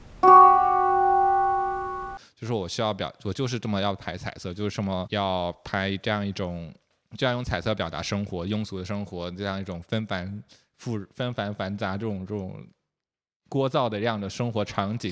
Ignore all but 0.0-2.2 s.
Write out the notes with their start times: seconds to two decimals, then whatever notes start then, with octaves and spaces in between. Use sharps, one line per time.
0.23 F#4 G4